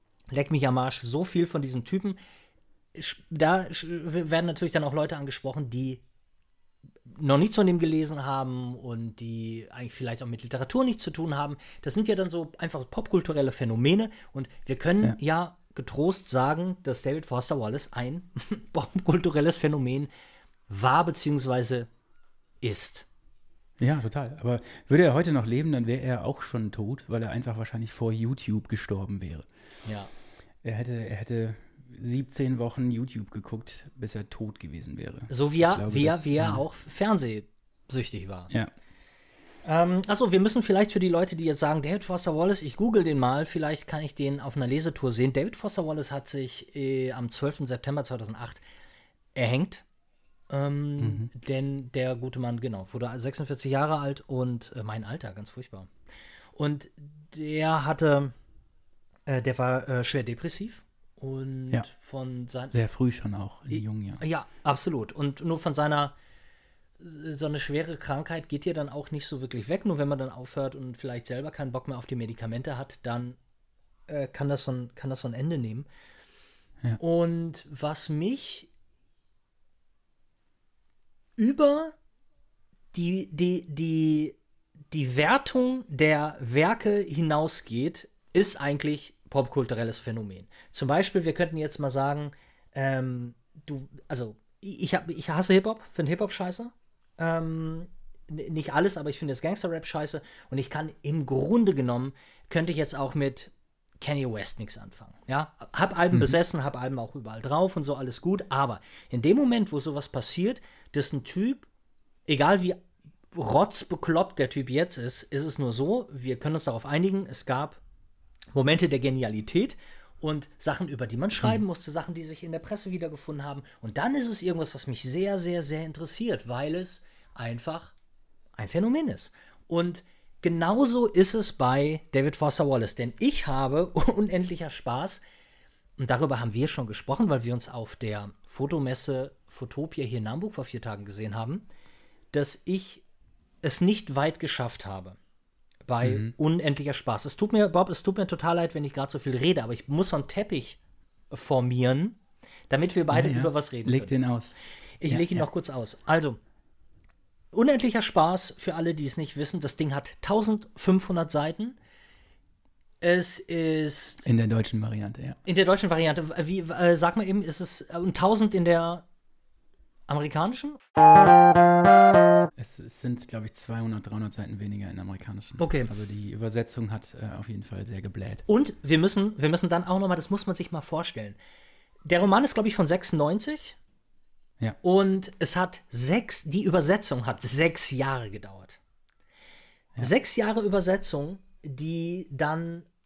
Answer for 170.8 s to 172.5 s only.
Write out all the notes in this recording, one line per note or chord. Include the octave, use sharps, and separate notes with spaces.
D#3 G#5
G3
F3 G5
F3 F5
G3 F5
F3 D#5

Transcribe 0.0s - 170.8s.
leck mich am Arsch, so viel von diesem Typen. Da werden natürlich dann auch Leute angesprochen, die noch nichts von dem gelesen haben und die eigentlich vielleicht auch mit Literatur nichts zu tun haben. Das sind ja dann so einfach popkulturelle Phänomene und wir können ja, getrost sagen, dass David Foster Wallace ein popkulturelles Phänomen war bzw. ist. Ja, total. Aber würde er heute noch leben, dann wäre er auch schon tot, weil er einfach wahrscheinlich vor YouTube gestorben wäre. Ja. Er hätte, er hätte 17 Wochen YouTube geguckt, bis er tot gewesen wäre. So wie er, glaube, wie er, wie er auch fernsehsüchtig war. Ja. Ähm, achso, wir müssen vielleicht für die Leute, die jetzt sagen, David Foster Wallace, ich google den mal, vielleicht kann ich den auf einer Lesetour sehen. David Foster Wallace hat sich äh, am 12. September 2008 erhängt. Ähm, Denn der gute Mann, genau, wurde 46 Jahre alt und äh, mein Alter, ganz furchtbar. Und der hatte, äh, der war äh, schwer depressiv und Ja. von seinen Sehr früh schon auch, in jungen Jahren. ja, absolut. Und nur von seiner so eine schwere Krankheit geht ja dann auch nicht so wirklich weg. Nur wenn man dann aufhört und vielleicht selber keinen Bock mehr auf die Medikamente hat, dann äh, kann, das so ein, kann das so ein Ende nehmen. Ja. Und was mich über die, die, die, die Wertung der Werke hinausgeht, ist eigentlich popkulturelles Phänomen. Zum Beispiel, wir könnten jetzt mal sagen, ähm, du, also ich, hab, ich hasse Hip-Hop, finde Hip-Hop scheiße. Ähm, nicht alles, aber ich finde das Gangster-Rap scheiße. Und ich kann im Grunde genommen, könnte ich jetzt auch mit Kanye West nichts anfangen. Ja, hab Alben besessen, hab Alben auch überall drauf und so alles gut. Aber in dem Moment, wo sowas passiert, dass ein Typ, egal wie rotzbekloppt der Typ jetzt ist, ist es nur so, wir können uns darauf einigen, es gab Momente der Genialität und Sachen, über die man schreiben musste, Sachen, die sich in der Presse wiedergefunden haben. Und dann ist es irgendwas, was mich sehr, sehr, sehr interessiert, weil es einfach ein Phänomen ist. Und genauso ist es bei David Foster Wallace, denn ich habe unendlicher Spaß, und darüber haben wir schon gesprochen, weil wir uns auf der Fotomesse Fotopia hier in Hamburg vor vier Tagen gesehen haben, dass ich es nicht weit geschafft habe bei Mhm. unendlicher Spaß. Es tut mir, Bob, es tut mir total leid, wenn ich gerade so viel rede, aber ich muss so einen Teppich formieren, damit wir beide Ja, ja. über was reden Leg können. den aus. Ich Ja, lege ihn noch kurz aus. Also, unendlicher Spaß für alle, die es nicht wissen. Das Ding hat 1500 Seiten. Es ist In der deutschen Variante, ja. in der deutschen Variante, wie, äh, sag mal eben, ist es äh, und 1000 in der amerikanischen?